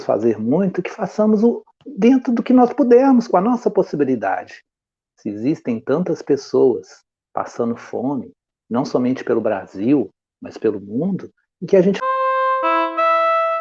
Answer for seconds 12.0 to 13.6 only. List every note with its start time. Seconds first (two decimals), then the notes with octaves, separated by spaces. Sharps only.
12.02 C5
12.63 E4
12.98 E5